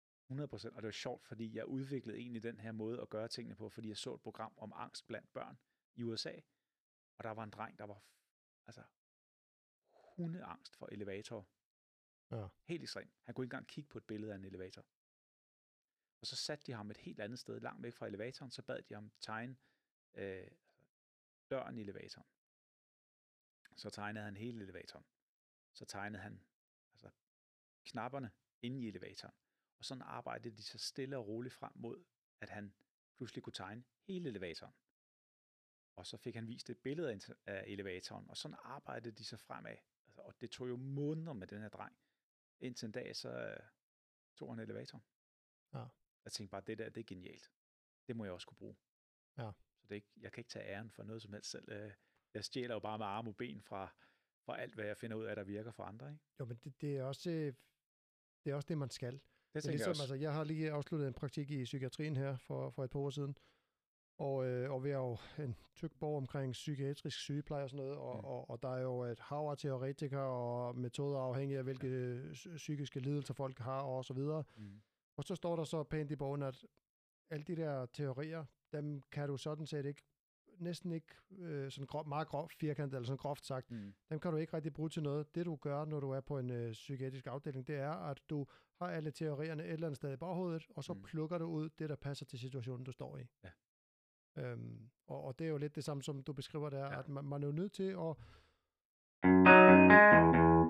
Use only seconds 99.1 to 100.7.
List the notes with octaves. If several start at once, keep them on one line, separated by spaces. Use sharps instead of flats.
F#2
F#3 D#4
F#2
G#3
E2
E2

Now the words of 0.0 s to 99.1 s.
100 procent. Og det var sjovt, fordi jeg udviklede egentlig den her måde at gøre tingene på, fordi jeg så et program om angst blandt børn i USA. Og der var en dreng, der var altså hundeangst for elevatorer. Ja. Helt ekstremt. Han kunne ikke engang kigge på et billede af en elevator. Og så satte de ham et helt andet sted, langt væk fra elevatoren, så bad de ham tegne øh, døren i elevatoren. Så tegnede han hele elevatoren. Så tegnede han altså, knapperne inde i elevatoren. Og sådan arbejdede de så stille og roligt frem mod, at han pludselig kunne tegne hele elevatoren. Og så fik han vist et billede af af elevatoren, og sådan arbejdede de så fremad. Altså, og det tog jo måneder med den her dreng. Indtil en dag, så øh, tog han elevatoren. Ja. Jeg tænkte bare, det der, det er genialt. Det må jeg også kunne bruge. Ja. Så det er ikke, jeg kan ikke tage æren for noget som helst selv. Øh, Jeg stjæler jo bare med arme og ben fra, fra alt, hvad jeg finder ud af, der virker for andre. Ikke? Jo, men det, det, er også, øh, det er også det, man skal. Det er ligesom, jeg også. altså, jeg har lige afsluttet en praktik i psykiatrien her for, for et par år siden, og, øh, og vi er jo en tyk borg omkring psykiatrisk sygepleje og sådan noget, og, Mm. og, og der er jo et hav af teoretikere og metoder afhængig af, hvilke psykiske lidelser folk har og så videre. Mm. Og så står der så pænt i bogen, at alle de der teorier, dem kan du sådan set ikke næsten ikke øh, sådan grov, meget grov firkantet, eller sådan groft sagt, Mm. dem kan du ikke rigtig bruge til noget. Det du gør, når du er på en øh, psykiatrisk afdeling, det er, at du har alle teorierne et eller andet sted i baghovedet, og så mm. plukker du ud det, der passer til situationen, du står i. Ja. Øhm, og, og det er jo lidt det samme, som du beskriver der, Ja. ja. at man, man er jo nødt til at...